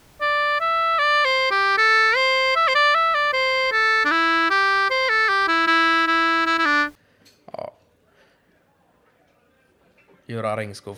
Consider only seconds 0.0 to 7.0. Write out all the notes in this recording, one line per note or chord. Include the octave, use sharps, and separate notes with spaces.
D5
E5
D5
C5
G4
A4
C5
E5
C5
D5
E5
D5
C5
A4
D4
E4
G4
C5
A4
G4
E4
E4
E4
E4
E4
D4